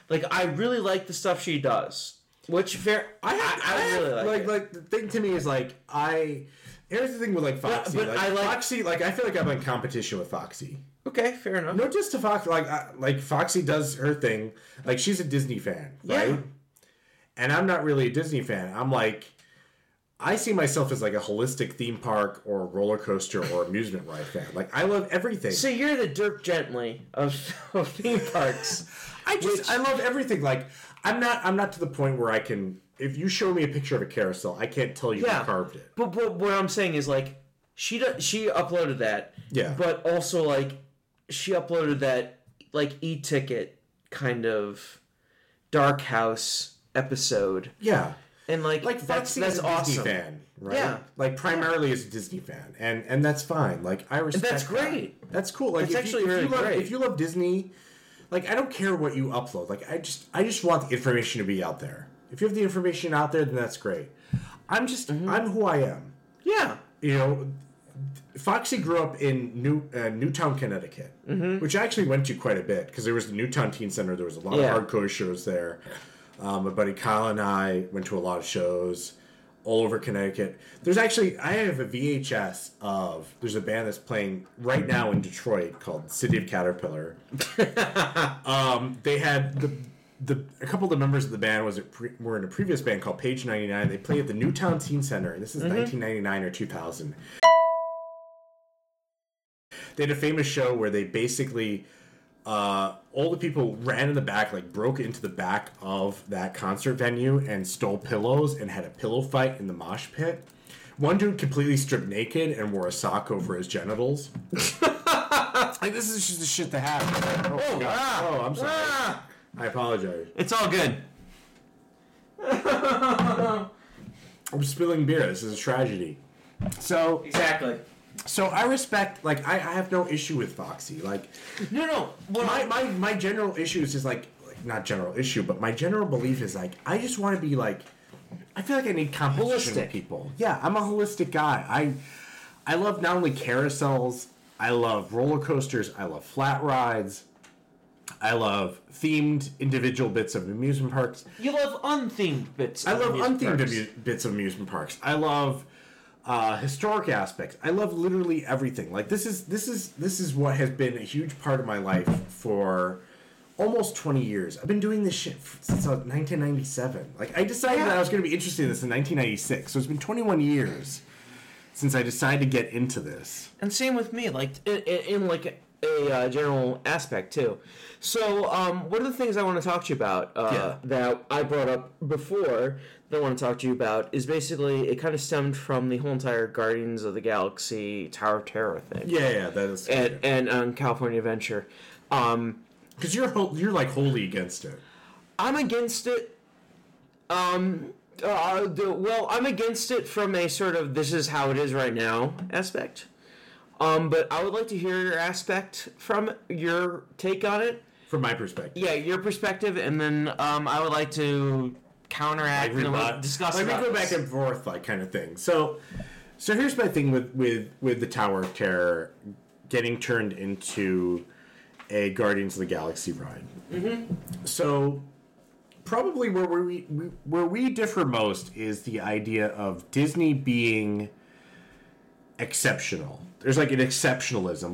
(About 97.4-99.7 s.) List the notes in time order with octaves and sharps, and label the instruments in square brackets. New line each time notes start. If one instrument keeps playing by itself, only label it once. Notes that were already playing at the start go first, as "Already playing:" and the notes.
[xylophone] E5 B5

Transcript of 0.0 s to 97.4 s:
Like I really like the stuff she does. Which fair, I I, I, really like. like it. like the thing to me is like I here's the thing with like Foxy. but like, I like- Foxy like I feel like I'm in competition with Foxy. okay, fair enough. No, just to Fox, like I, like Foxy does her thing. Like she's a Disney fan, right? Yeah. And I'm not really a Disney fan. I'm like, I see myself as like a holistic theme park or roller coaster or amusement ride fan. Like I love everything. So you're the Dirk Gently of, of theme parks. I just which- I love everything. Like I'm not I'm not to the point where I can. If you show me a picture of a carousel, I can't tell you Yeah, who carved it. But, but what I'm saying is like she do, she uploaded that. Yeah. But also like she uploaded that like e-ticket kind of dark house episode. Yeah. And like, like that's that's is a awesome. Disney fan, right? Yeah. like primarily is a Disney fan, and and that's fine. Like I respect. that's that. great. That's cool. Like That's if actually you, if really you love, great. If you love Disney, like I don't care what you upload. Like I just I just want the information to be out there. If you have the information out there, then that's great. I'm just Mm-hmm. I'm who I am. Yeah. You know, Foxy grew up in New uh, Newtown, Connecticut, which I actually went to quite a bit because there was the Newtown Teen Center. There was a lot Yeah. of hardcore shows there. Um, my buddy Kyle and I went to a lot of shows all over Connecticut. There's actually I have a VHS of there's a band that's playing right now in Detroit called City of Caterpillar. um, they had the the a couple of the members of the band was pre, were in a previous band called Page 99. They played at the Newtown Teen Center, and this is 1999 or 2000.